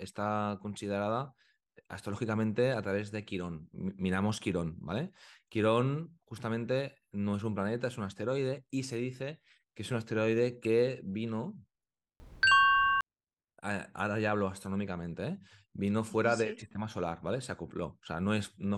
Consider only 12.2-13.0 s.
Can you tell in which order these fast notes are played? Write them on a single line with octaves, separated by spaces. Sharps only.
G6 F7 C#6